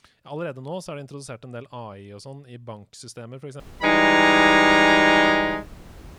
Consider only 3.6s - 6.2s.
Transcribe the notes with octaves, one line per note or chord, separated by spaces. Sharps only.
E3 G3 G#3 D#4 A#5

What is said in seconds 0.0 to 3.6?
Allerede nå så er det introdusert en del AI og sånn i banksystemer, f.eks.